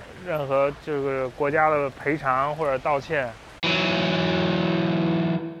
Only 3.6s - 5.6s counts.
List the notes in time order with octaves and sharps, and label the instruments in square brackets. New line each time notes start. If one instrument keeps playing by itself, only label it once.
[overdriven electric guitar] E3 F#3